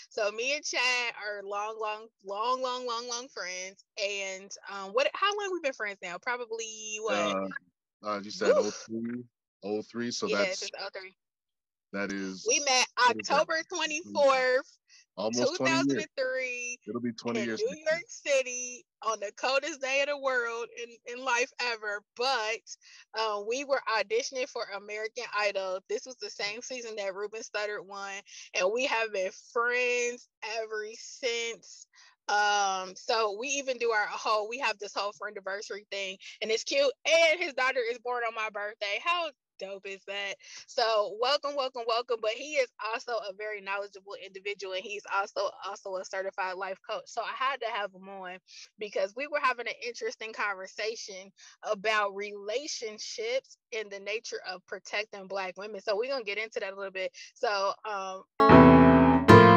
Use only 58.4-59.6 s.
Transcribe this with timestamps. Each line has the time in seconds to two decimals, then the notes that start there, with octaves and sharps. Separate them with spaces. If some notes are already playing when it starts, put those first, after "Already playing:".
Already playing: A3 C#4
58.49 E2 C3 E3
59.28 A2 F3 A#3 F4